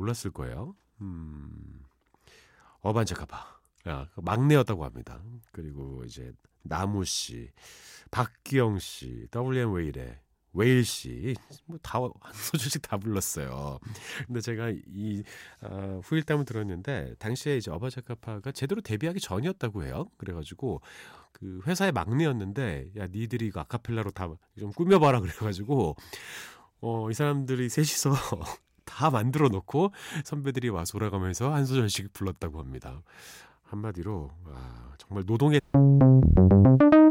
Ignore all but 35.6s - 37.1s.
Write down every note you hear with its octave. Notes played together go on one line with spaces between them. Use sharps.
C#3
C3
D#1
F#2
G2
C3
D4
D#4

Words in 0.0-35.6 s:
몰랐을 거예요. 음, 어반자카파. 야, 막내였다고 합니다. 그리고 이제 나무 씨, 박기영 씨, WM 웨일의 웨일 씨, 뭐다한 소절씩 다 불렀어요. 근데 제가 이 어, 후일담을 들었는데 당시에 이제 어바자카파가 제대로 데뷔하기 전이었다고 해요. 그래가지고 그 회사의 막내였는데 야 니들이 이거 아카펠라로 다좀 꾸며봐라 그래가지고 어이 사람들이 셋이서 다 만들어 놓고 선배들이 와서 돌아가면서 한 소절씩 불렀다고 합니다. 한마디로 아, 정말 노동의